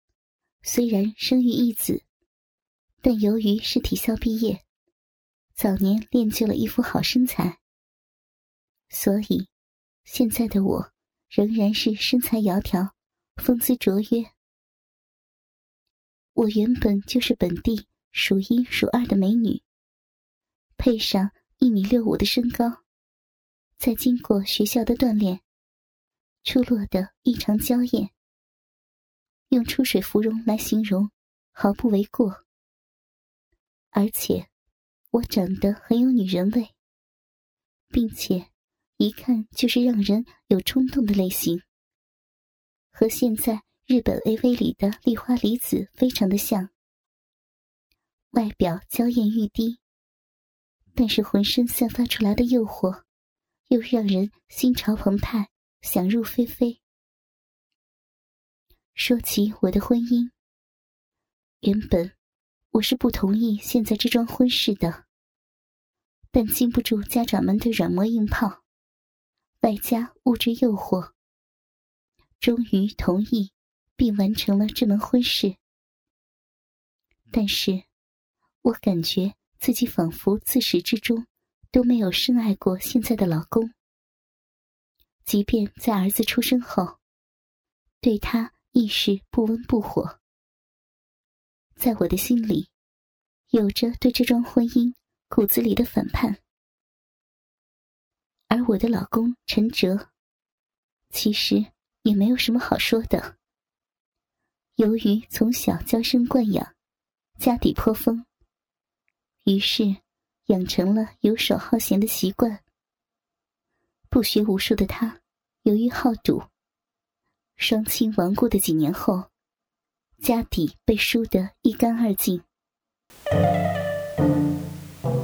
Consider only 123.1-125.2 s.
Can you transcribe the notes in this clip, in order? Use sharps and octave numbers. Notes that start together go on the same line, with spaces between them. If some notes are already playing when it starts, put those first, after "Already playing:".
D5
G2 D3 F3 D#5
F5
E5
D#5
D5
F#2 D3 F3 A3 D4 D#5
C3 E3 A3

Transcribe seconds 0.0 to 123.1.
虽然生育一子，但由于是体校毕业，早年练就了一副好身材，所以现在的我仍然是身材窈窕、风姿卓约。我原本就是本地数一数二的美女，配上一米六五的身高，再经过学校的锻炼。出落的异常娇艳，用出水芙蓉来形容毫不为过。而且，我长得很有女人味，并且一看就是让人有冲动的类型，和现在日本 AV 里的丽花梨子非常的像。外表娇艳欲滴，但是浑身散发出来的诱惑，又让人心潮澎湃。想入非非。说起我的婚姻，原本我是不同意现在这桩婚事的，但经不住家长们的软磨硬泡，外加物质诱惑，终于同意并完成了这门婚事。但是，我感觉自己仿佛自始至终都没有深爱过现在的老公。即便在儿子出生后，对他亦是不温不火。在我的心里，有着对这桩婚姻骨子里的反叛。而我的老公陈哲，其实也没有什么好说的。由于从小娇生惯养，家底颇丰，于是养成了游手好闲的习惯。不学无术的他，由于好赌，双亲亡故的几年后，家底被输得一干二净，